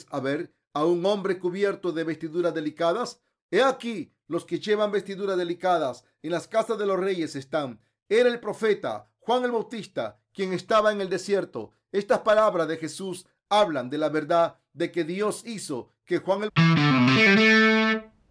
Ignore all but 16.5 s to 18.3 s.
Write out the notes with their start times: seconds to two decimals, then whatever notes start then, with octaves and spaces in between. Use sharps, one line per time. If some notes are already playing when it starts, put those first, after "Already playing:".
16.58 E3
16.77 D3
16.91 C3
16.98 B2
17.07 C3
17.16 A3
17.26 G3
17.37 A3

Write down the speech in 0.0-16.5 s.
a ver? ¿A un hombre cubierto de vestiduras delicadas? He aquí, los que llevan vestiduras delicadas en las casas de los reyes están. Era el profeta Juan el Bautista quien estaba en el desierto. Estas palabras de Jesús hablan de la verdad de que Dios hizo que Juan el